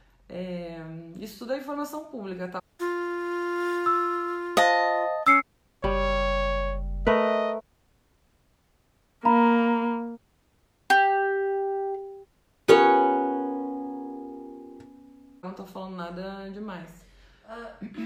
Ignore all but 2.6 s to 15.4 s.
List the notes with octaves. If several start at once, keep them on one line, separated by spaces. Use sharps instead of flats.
F4
E6
C5 D#5 F5 A5
C#4 E6 C7 C#7
F#1 G3 C#5
A3 A#4 B4 D#5
A#3 F5 A#5 B5
G4
B3 C#4 F4 G4 A#4 C#5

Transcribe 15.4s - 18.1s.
Não tô falando nada demais. Uh,